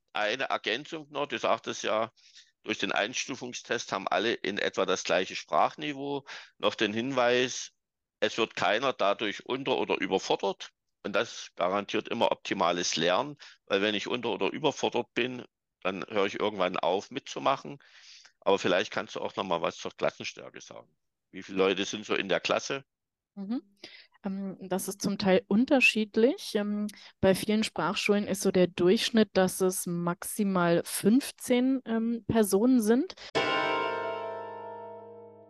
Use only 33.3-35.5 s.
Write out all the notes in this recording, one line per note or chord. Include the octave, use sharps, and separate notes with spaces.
G#2 E4 G4 A4 A#4 C5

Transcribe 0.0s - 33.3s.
Eine Ergänzung noch, du sagtest ja, durch den Einstufungstest haben alle in etwa das gleiche Sprachniveau. Noch den Hinweis, es wird keiner dadurch unter- oder überfordert. Und das garantiert immer optimales Lernen, weil wenn ich unter- oder überfordert bin, dann höre ich irgendwann auf mitzumachen. Aber vielleicht kannst du auch noch mal was zur Klassenstärke sagen. Wie viele Leute sind so in der Klasse? Mhm. Ähm, das ist zum Teil unterschiedlich. Ähm, bei vielen Sprachschulen ist so der Durchschnitt, dass es maximal 15 ähm, Personen sind.